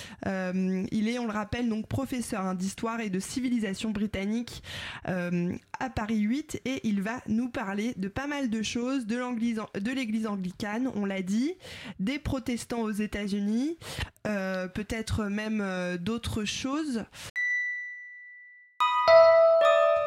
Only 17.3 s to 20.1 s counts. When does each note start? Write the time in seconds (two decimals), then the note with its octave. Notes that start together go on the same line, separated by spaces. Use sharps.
17.36 B6
18.80 B5 D#6
19.08 E5
19.61 D5 D6 D#6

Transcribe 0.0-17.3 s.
il est, on le rappelle, donc professeur hein, d'histoire et de civilisation britannique à Paris 8 et il va nous parler de pas mal de choses, de l'église anglicane, on l'a dit, des protestants aux États-Unis, euh, peut-être même euh, d'autres choses.